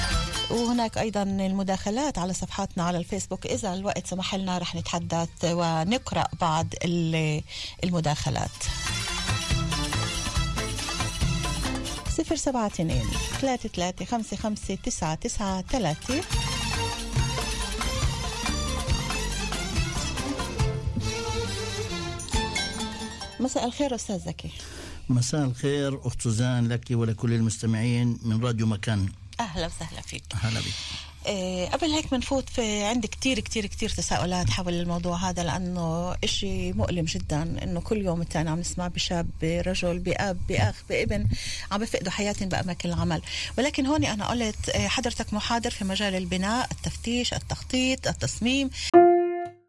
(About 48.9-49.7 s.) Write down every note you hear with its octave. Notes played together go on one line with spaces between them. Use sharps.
F4